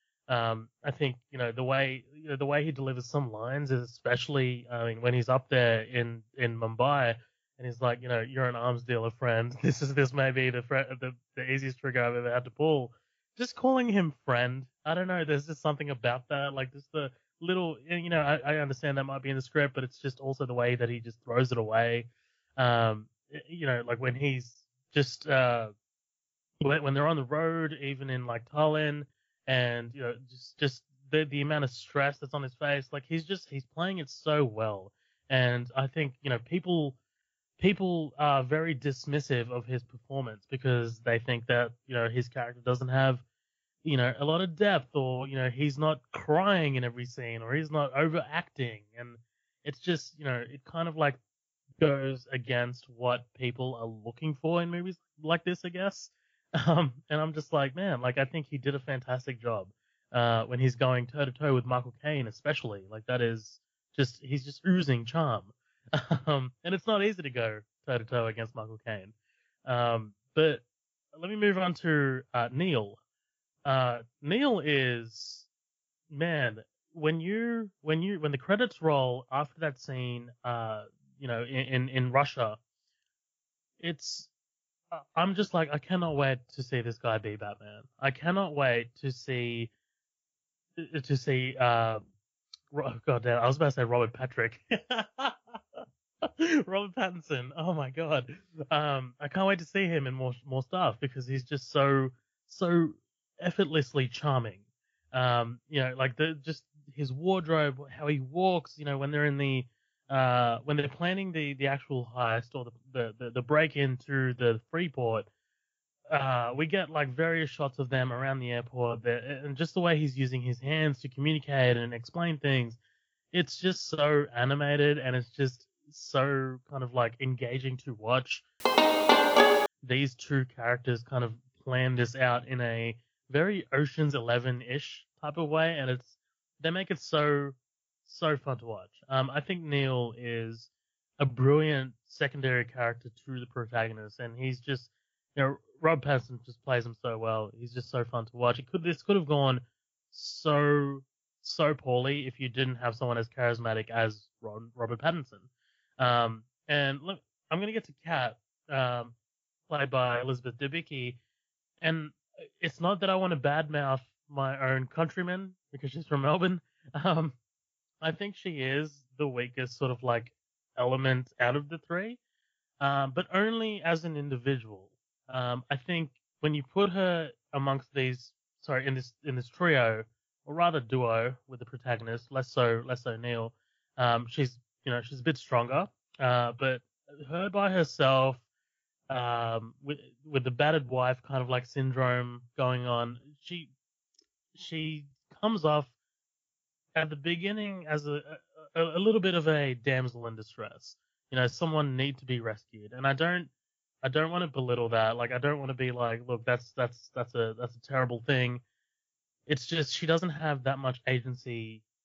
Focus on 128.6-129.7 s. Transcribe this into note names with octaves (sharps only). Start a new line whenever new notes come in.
C5
D#4
D4 C5
G#4 C#5 D5